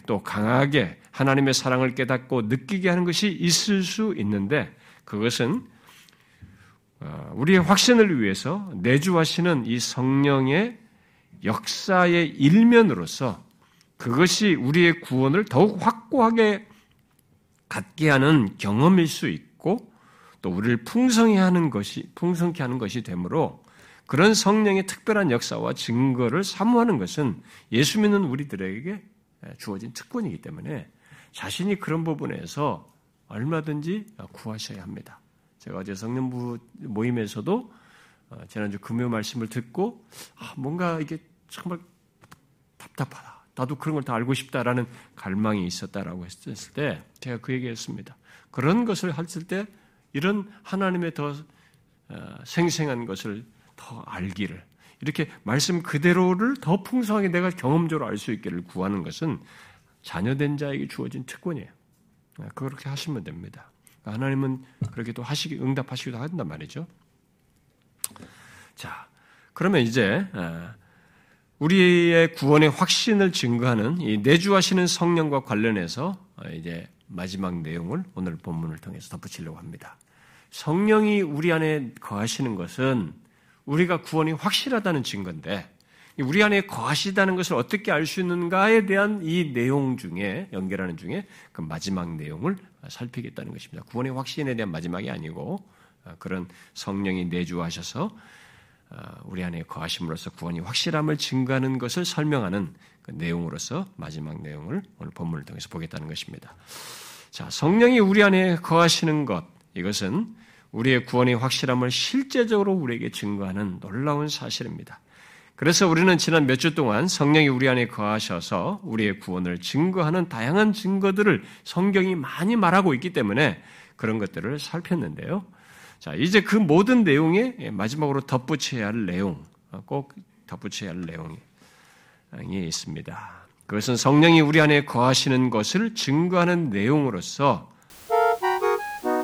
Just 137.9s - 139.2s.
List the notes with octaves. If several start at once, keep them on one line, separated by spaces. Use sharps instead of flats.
A4 A#4 F5
F#4 G5 A#5 B5
F#4 G#4 A#4 C#6 D#6
G#5
B3 D#4 F#4